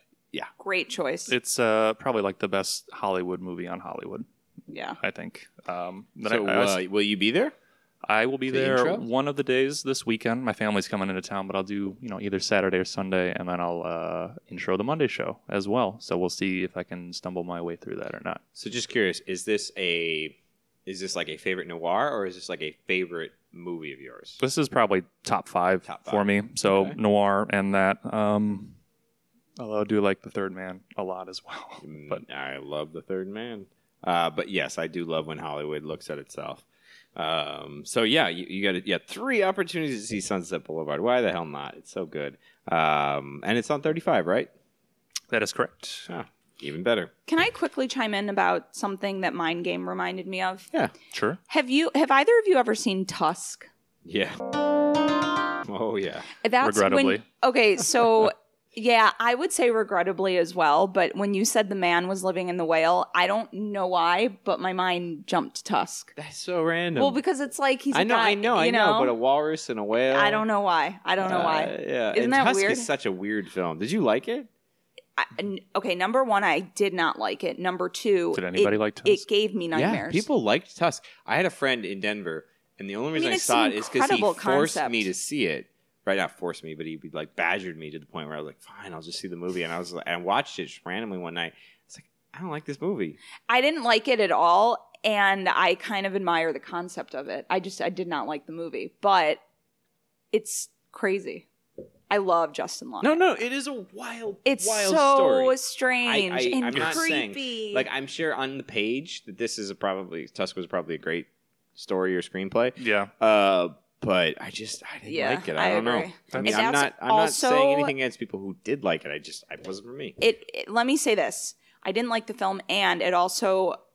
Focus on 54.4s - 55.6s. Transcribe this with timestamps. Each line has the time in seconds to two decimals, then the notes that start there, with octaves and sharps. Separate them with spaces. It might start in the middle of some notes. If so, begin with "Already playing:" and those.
Already playing: G3 A#3 C4
54.53 D4
54.95 D#4
55.08 F4
55.22 F4
55.36 G4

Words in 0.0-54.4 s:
yeah, Great choice. It's uh, probably like the best Hollywood movie on Hollywood. yeah. I think. Um, So, I, I, was- uh, will you be there? I will be the there intro? one of the days this weekend. My family's coming into town, but I'll do you know either Saturday or Sunday, and then I'll uh, intro the Monday show as well. So we'll see if I can stumble my way through that or not. So, just curious, is this a is this like a favorite noir, or is this like a favorite movie of yours? This is probably top five, Top for me. So Okay. noir and that. Um, although I do like the Third Man a lot as well. but I love the Third Man. Uh, but yes, I do love when Hollywood looks at itself. Um, so yeah, you, you got yeah three opportunities to see Sunset Boulevard. Why the hell not? It's so good, um, and it's on thirty five, right? That is correct. Ah, even better. Can I quickly chime in about something that Mind Game reminded me of? Yeah, Sure. Have you have either of you ever seen Tusk? yeah.